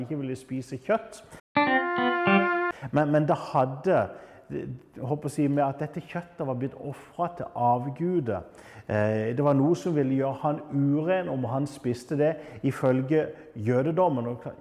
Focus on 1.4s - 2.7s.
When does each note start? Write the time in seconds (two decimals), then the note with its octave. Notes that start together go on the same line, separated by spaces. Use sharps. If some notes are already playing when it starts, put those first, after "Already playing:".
1.57 D4
1.67 C4 F4
1.98 B3
2.27 G3